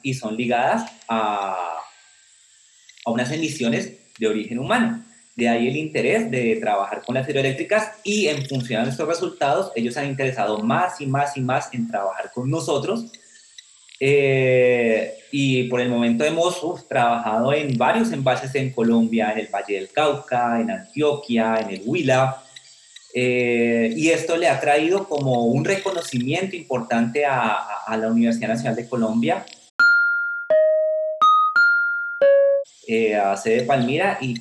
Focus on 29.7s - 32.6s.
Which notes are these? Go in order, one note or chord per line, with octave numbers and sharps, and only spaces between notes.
F6
D#5
D#6
F6
C#5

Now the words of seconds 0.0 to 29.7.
y son ligadas a, a unas emisiones de origen humano. De ahí el interés de trabajar con las hidroeléctricas y en función de nuestros resultados, ellos han interesado más y más y más en trabajar con nosotros. Eh, y por el momento hemos trabajado en varios embalses en Colombia, en el Valle del Cauca, en Antioquia, en el Huila. Eh, y esto le ha traído como un reconocimiento importante a, a la Universidad Nacional de Colombia